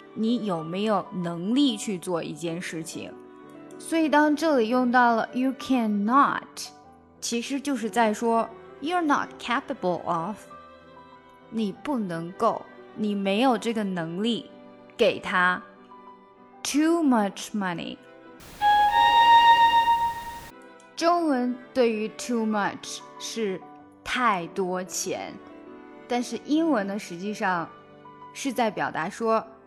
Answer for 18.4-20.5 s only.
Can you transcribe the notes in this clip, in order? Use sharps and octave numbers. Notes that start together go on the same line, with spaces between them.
G#5
A#5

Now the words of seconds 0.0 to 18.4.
你有没有能力去做一件事情。所以当这里用到了 you cannot，其实就是在说 you're not capable of，你不能够，你没有这个能力给他 too much money。